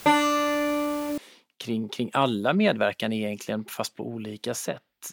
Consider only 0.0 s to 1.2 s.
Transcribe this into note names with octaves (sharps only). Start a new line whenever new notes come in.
D4